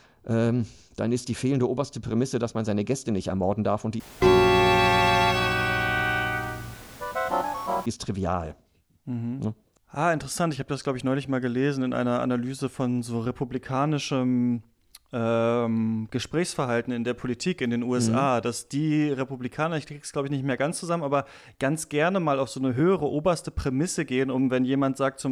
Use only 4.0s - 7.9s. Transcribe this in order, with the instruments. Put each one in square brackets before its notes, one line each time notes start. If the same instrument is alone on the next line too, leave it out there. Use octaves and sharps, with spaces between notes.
[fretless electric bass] A#1 F#2 [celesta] F#4 [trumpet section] G4 F5 A5 [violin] C#5 E7
[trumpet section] D#4 G4 F#5
[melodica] B4 D5
C5 E5 F#5
F#3 C4 D4 F4
D4 G#5
C#6
F#3 G3 A#3 E4